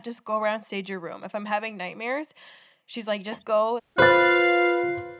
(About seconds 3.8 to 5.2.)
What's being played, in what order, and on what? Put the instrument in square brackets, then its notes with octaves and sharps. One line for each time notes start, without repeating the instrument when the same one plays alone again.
[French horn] F4 [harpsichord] B4 [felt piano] C5 A6 [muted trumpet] F5